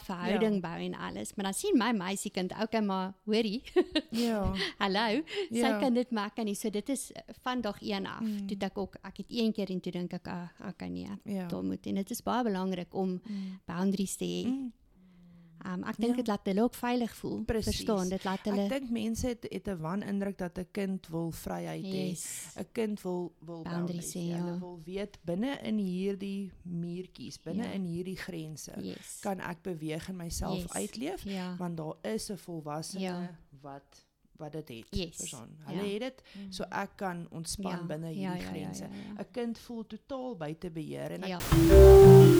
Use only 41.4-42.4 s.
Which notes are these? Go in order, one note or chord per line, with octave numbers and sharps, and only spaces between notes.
C2 D#3 E4
C2 F4 G4 D5
G4 G5
C3 F#3
D#4 F4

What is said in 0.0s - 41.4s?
'n verhouding Ja. bou en alles, maar dan sien my meisiekind okay maar hoorie. Ja. Hallo. Sy Ja. kan dit maak en nie. So dit is van dag 1 af. Mm. Toe ek ook ek het een keer en toe dink ek ah, okay nee. Ja. Daar moet en dit is baie belangrik om Mm. boundaries te hê. Mm. Um, ek dink Ja. dit laat hulle ook veilig voel. Presies. Verstaan, dit laat Ek hulle dink mense het het 'n wanindruk dat 'n kind wil vryheid hê. yes. 'n Kind wil wil Boundaries hê, hê. Hulle ja. wil weet binne in hierdie muurtjies, binne Ja. in hierdie grense Yes. kan ek beweeg en myself Yes. uitleef ja. want daar is 'n volwassene Ja. wat wat dit het. Yes. Verstaan? Hulle Ja. het dit so ek kan ontspan Ja. binne Ja, hierdie ja, ja, grense. ja, ja. 'n Kind voel totaal buite beheer en ek Ja.